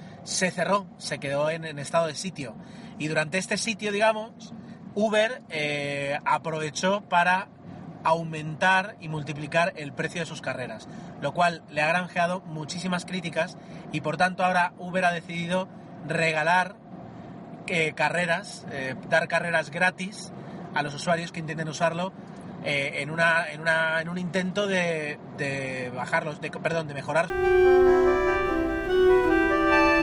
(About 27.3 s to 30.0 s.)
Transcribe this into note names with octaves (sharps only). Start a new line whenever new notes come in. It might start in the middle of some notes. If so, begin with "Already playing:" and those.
Already playing: F#4 G4
G5
C4
E4
D5
G4
C4 E4
G4
F#4 F#5
B4
E4 G4
D5
A5